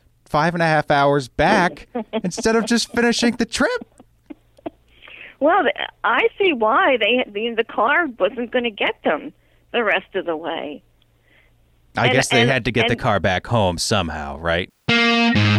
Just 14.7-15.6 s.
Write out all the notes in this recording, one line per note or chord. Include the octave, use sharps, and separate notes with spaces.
A#3
G#2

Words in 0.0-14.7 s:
five and a half hours back instead of just finishing the trip? Well, I see why they the, the car wasn't going to get them the rest of the way. I And- guess they and- had to get the car back home somehow, right?